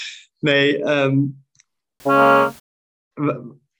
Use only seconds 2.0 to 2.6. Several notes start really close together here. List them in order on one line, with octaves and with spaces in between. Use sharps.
C#3 C#4 G#3 A#3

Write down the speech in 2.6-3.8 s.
uh,